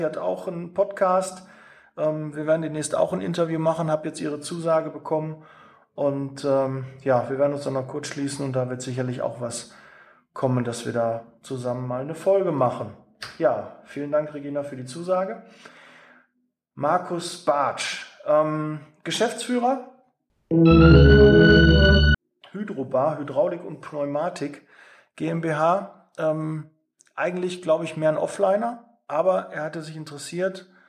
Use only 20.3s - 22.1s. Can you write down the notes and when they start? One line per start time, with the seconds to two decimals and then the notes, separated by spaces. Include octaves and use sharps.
20.51 E3
20.66 E6
20.71 D2
20.81 F6
20.91 C#3 F#6
21.10 G#3
21.29 E3
21.49 D2
21.69 G3
21.89 D2